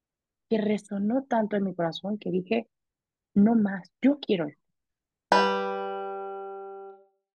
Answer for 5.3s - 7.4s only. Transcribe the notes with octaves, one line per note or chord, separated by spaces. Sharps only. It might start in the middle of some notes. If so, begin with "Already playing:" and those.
G3 B4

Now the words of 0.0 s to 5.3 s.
que resonó tanto en mi corazón que dije, no más, yo quiero esto.